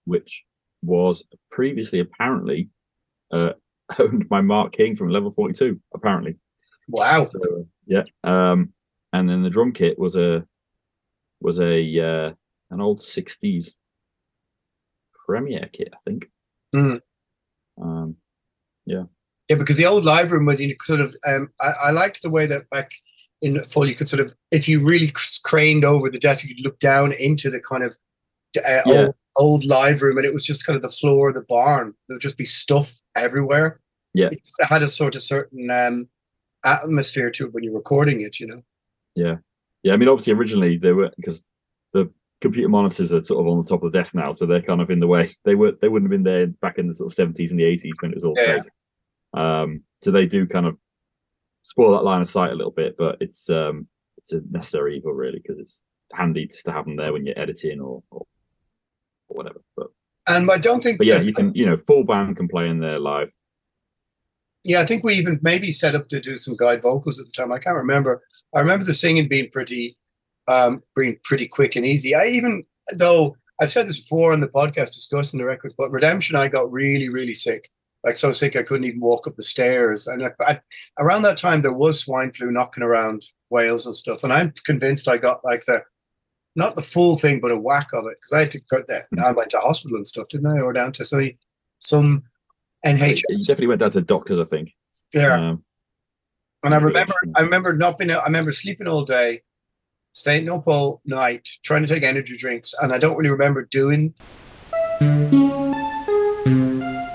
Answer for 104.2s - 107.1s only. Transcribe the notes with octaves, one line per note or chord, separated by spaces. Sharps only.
E5
D3
C#4
A5
G#4
C3
F5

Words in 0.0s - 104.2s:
which was previously apparently uh, owned by Mark King from Level Forty Two. Apparently, wow. so uh, yeah. Um, and then the drum kit was a was a uh, an old '60s Premier kit, I think. Mhm. Um, Yeah, Yeah, because the old live room was you could sort of. Um, I, I liked the way that back in Foel you could sort of, if you really craned over the desk, you could look down into the kind of uh, Yeah. old, old live room, and it was just kind of the floor of the barn. There would just be stuff everywhere. Yeah. it had a sort of certain um, atmosphere to it when you're recording it. You know. Yeah, yeah. I mean, obviously, originally they were because the computer monitors are sort of on the top of the desk now, so they're kind of in the way. They were they wouldn't have been there back in the sort of seventies and the eighties when it was all Yeah. fake. Um, so they do kind of spoil that line of sight a little bit, but it's um it's a necessary evil really because it's handy just to have them there when you're editing or or, or whatever. But And I don't think but yeah, that- you can you know full band can play in there live. Yeah, I think we even maybe set up to do some guide vocals at the time. I can't remember. I remember the singing being pretty, um, being pretty quick and easy. I even though I've said this before on the podcast discussing the records, but Redemption, I got really, really sick. Like so sick I couldn't even walk up the stairs. And I, I, around that time, there was swine flu knocking around Wales and stuff. And I'm convinced I got like the not the full thing, but a whack of it because I had to go there. I went to hospital and stuff, didn't I? Or down to some some You NHS. definitely went down to doctors, I think. Yeah. Um, And I remember, I remember not being. I remember sleeping all day, staying up all night, trying to take energy drinks, and I don't really remember doing